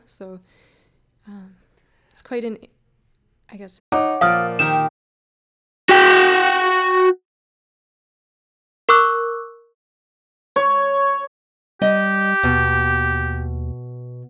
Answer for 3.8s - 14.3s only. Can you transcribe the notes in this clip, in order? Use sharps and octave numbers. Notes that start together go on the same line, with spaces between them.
D#4 C#5 F#5 D6
A#2 F3 D5 F5 D#6 F6
D#3 G4 A#4 E7
F#4 G5
A#4 C#6 D6 E6 F#6
C#5
G3 G4 D#5
D#2 B2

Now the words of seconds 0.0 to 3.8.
So um, it's quite an i guess